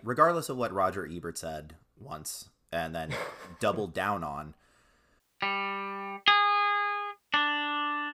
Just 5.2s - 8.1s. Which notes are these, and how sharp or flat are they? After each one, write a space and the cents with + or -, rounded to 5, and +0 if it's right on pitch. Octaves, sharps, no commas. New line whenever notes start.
G3 +10
G#4 -20
D4 +0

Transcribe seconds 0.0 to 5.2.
Regardless of what Roger Ebert said once and then doubled down on,